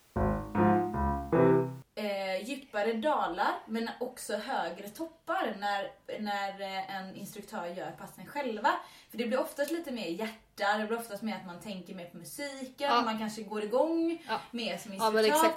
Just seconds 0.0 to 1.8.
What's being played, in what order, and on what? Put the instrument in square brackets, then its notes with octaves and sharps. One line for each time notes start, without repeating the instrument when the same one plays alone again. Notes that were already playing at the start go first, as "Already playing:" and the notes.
[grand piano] G#1
G#2 F3
C#2
C3 E3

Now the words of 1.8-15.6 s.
eh, djupare dalar men också högre toppar när, när eh, en instruktör gör passen själva. För det blir oftast lite mer hjärta, det blir oftast mer att man tänker mer på musiken, Ja. man kanske går igång Ja. mer som Ja, instruktör exakt.